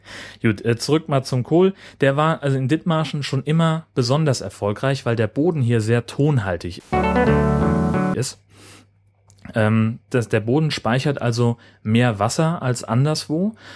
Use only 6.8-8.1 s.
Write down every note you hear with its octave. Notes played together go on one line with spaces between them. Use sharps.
D2 D3 F#3 F#4
A4
B3
D2 D3 F#3 A3
E2 D3 F#3
D3 F#3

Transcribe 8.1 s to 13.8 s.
ist. Ähm, das, der Boden speichert also mehr Wasser als anderswo